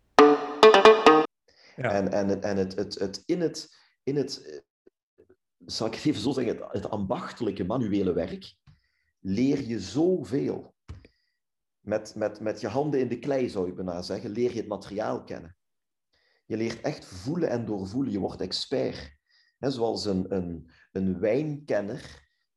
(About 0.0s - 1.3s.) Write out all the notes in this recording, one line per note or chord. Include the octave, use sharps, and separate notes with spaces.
D3
A3
G3
A3
D#3